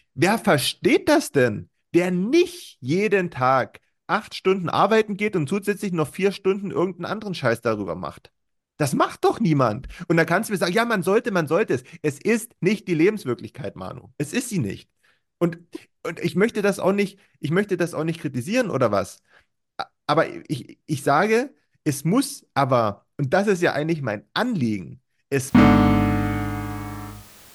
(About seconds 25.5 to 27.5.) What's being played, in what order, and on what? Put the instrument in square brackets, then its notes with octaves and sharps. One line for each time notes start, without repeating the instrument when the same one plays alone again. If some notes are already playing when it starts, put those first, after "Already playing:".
[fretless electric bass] G#1 G#3 B3 [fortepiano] G#2 D3